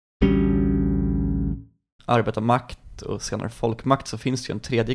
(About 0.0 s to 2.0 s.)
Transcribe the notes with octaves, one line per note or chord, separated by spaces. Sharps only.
A1 D2 G3 C#4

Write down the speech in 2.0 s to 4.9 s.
Arbetarmakt och senare Folkmakt så finns det ju en tredje